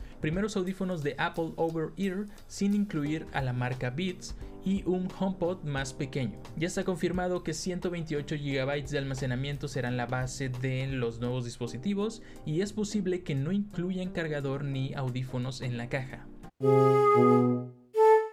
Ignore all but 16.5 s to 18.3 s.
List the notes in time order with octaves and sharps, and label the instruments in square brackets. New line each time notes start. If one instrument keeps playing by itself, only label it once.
[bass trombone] C3 [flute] G#4
[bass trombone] B2
[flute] A4